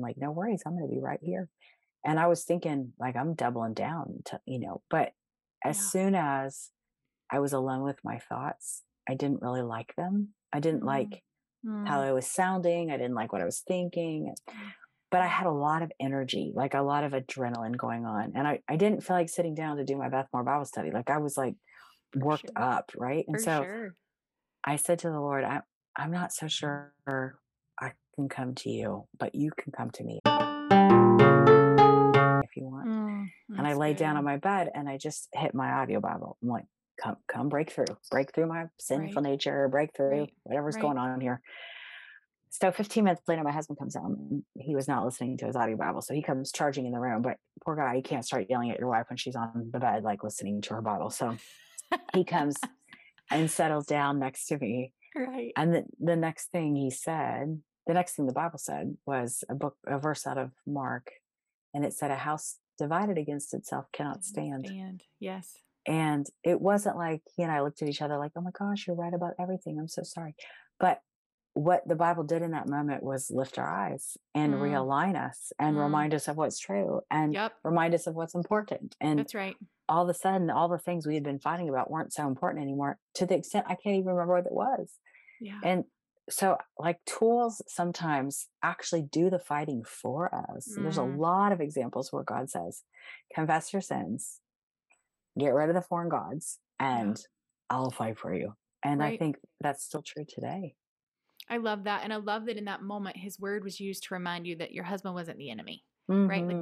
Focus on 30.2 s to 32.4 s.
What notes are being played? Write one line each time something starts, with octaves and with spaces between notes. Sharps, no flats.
D4
D4
G3
A#2
C#3
A4
G#4
C#3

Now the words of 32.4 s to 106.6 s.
if you want. Mm, and I lay good. down on my bed and I just hit my audio Bible. I'm like, come, come break through, break through my sinful right. nature, break through right. whatever's right. going on here. So 15 minutes later, my husband comes home. He was not listening to his audio Bible. So he comes charging in the room. But poor guy, you can't start yelling at your wife when she's on the bed, like listening to her Bible. So he comes and settles down next to me. Right. And the, the next thing he said, the next thing the Bible said was a book, a verse out of Mark. And it said, A house divided against itself cannot stand. stand. Yes. And it wasn't like he and I looked at each other like, oh my gosh, you're right about everything. I'm so sorry. But what the Bible did in that moment was lift our eyes and mm. realign us and mm. remind us of what's true and yep. remind us of what's important. And that's right. All of a sudden, all the things we had been fighting about weren't so important anymore to the extent I can't even remember what it was. Yeah. And so, like tools sometimes actually do the fighting for us. Mm. There's a mm. lot of examples where God says, confess your sins, get rid of the foreign gods, and yeah. I'll fight for you. And right. I think that's still true today. I love that. And I love that in that moment, his word was used to remind you that your husband wasn't the enemy. Mm-hmm. Right? Like